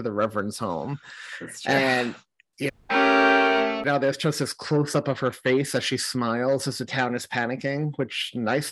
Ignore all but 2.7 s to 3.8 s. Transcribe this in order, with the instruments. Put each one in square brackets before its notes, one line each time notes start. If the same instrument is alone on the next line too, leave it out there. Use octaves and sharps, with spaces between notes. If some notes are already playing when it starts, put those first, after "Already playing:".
[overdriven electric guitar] A3 [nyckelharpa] C#4 G4 [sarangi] A#4 [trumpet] G5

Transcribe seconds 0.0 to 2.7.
the Reverend's home. And, you